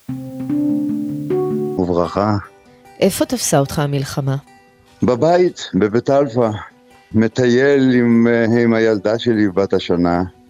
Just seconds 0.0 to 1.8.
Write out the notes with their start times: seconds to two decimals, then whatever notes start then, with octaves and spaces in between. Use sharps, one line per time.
0.09 C3 C4
0.29 C3
0.40 C4
0.49 D3 D4
0.69 A3
0.89 A3
1.09 D3
1.30 D3 F#4
1.51 A3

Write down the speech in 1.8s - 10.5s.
וברכה. איפה תפסה אותך המלחמה? בבית, בבית אלפא. מטייל עם, אה, עם הילדה שלי בת השנה